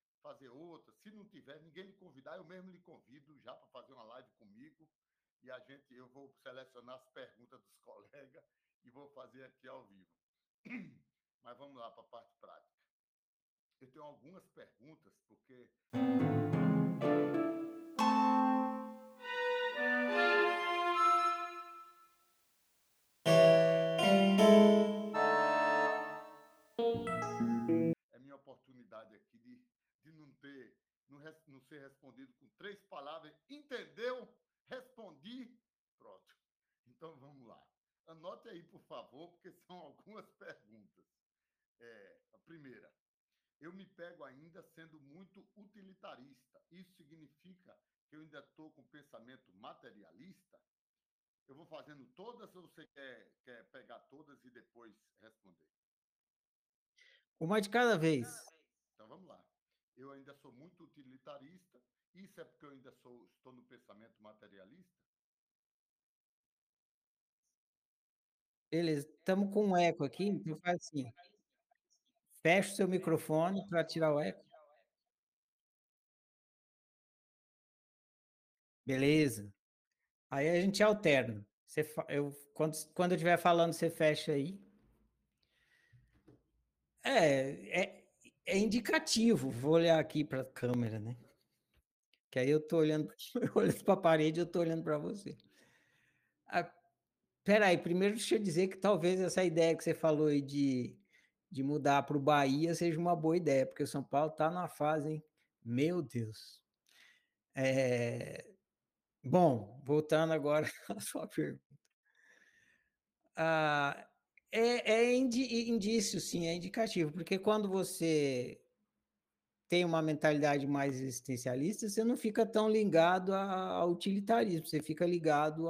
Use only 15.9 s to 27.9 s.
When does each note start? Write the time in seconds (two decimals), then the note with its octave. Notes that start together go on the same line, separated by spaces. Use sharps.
15.93 A#2 B3 C4
16.19 A2 D3 D#3 A3 F4
16.53 C#3 E3 F3 G#3 C4
17.01 D4 F4 A4 B4 D5 E5
17.34 E4
17.99 A3 C4 A5 C#6
19.22 B4 A#5
19.74 B3 D5
20.09 F4 G#4 A5
20.42 F4 C6
20.95 E6
23.26 E3 G4 C#5
23.99 G3 F4
24.38 G#3 E4 A4
25.14 D3 A3 D#4 A5 E6
26.79 A#3
26.94 A#1
27.07 E5
27.22 G#4
27.40 A#2
27.69 E3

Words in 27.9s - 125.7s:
é minha oportunidade aqui de, de não ter, não, não ser respondido com três palavras. Entendeu? Respondi. Pronto. Então vamos lá. Anote aí, por favor, porque são algumas perguntas. É, a primeira, eu me pego ainda sendo muito utilitarista. Isso significa que eu ainda estou com pensamento materialista? Eu vou fazendo todas ou você quer, quer pegar todas e depois responder? Uma de cada vez. Então vamos lá. Eu ainda sou muito utilitarista. Isso é porque eu ainda sou, estou no pensamento materialista? Beleza, estamos com um eco aqui, então faz assim. Feche o seu microfone para tirar o eco. Beleza. Aí a gente alterna. Você, eu, quando, quando eu estiver falando, você fecha aí. É, é, é indicativo. Vou olhar aqui para a câmera, né? Que aí eu estou olhando, olhando para a parede, eu estou olhando para você. Ah, peraí, primeiro deixa eu dizer que talvez essa ideia que você falou aí de de mudar para o Bahia seja uma boa ideia, porque o São Paulo está na fase, hein? Meu Deus. É... Bom, voltando agora à sua pergunta. Ah, é, é indício, sim, é indicativo, porque quando você tem uma mentalidade mais existencialista, você não fica tão ligado ao utilitarismo, você fica ligado